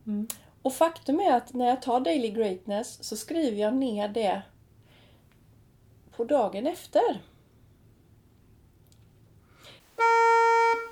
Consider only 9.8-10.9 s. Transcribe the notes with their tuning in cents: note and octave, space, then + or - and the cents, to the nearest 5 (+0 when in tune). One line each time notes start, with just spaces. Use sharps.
A#4 -25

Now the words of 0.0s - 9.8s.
Mm. Och faktum är att när jag tar Daily Greatness så skriver jag ner det på dagen efter.